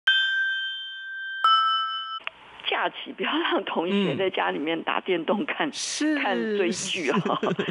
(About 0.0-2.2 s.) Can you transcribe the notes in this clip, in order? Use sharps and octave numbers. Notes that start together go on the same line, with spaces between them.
G6 G7
E6